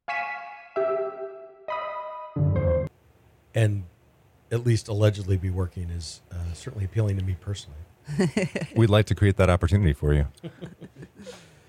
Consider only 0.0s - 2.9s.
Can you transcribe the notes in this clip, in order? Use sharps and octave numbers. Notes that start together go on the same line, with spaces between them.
F5 G#5 C#6 B6 D#7 E7
G4 E5
D#5 B5 D#6
G2 D3
E2 C5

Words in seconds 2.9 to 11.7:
and at least allegedly be working is uh, certainly appealing to me personally. We'd like to create that opportunity for you.